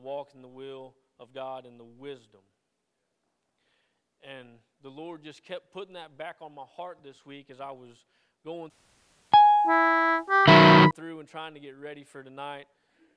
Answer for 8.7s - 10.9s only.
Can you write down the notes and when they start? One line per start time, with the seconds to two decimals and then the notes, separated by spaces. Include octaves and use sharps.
9.34 G#5
9.67 E4
10.30 G4
10.48 D#3 F#3 E5 B5